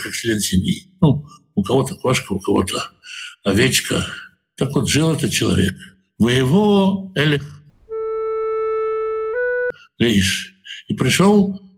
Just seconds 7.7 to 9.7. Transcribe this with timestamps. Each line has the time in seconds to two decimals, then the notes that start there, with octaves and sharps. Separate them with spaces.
7.90 A4
9.34 B4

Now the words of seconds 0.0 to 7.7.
как член семьи. Ну, у кого-то кошка, у кого-то овечка. Так вот жил этот человек. Вы его Элих